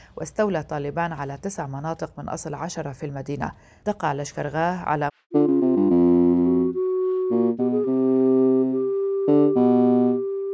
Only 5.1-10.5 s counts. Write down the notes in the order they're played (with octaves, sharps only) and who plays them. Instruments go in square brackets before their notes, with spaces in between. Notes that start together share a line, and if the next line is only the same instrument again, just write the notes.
[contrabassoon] D3 [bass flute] F4
[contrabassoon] C#3
C3
G2
F2
[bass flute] F4
F#4
F#4
[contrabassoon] A#2
[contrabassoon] B2 [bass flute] G4
[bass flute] G#4
[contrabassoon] C3 [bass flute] G4
[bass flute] G4
[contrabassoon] D3
B2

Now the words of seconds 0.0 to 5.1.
واستولى طالبان على تسع مناطق من أصل عشرة في المدينة. تقع لشكرغاه على